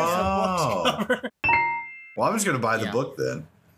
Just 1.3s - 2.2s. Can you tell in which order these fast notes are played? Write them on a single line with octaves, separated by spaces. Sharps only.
E7 A#5 C7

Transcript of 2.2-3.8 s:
well, I'm just gonna buy the Yeah. book then.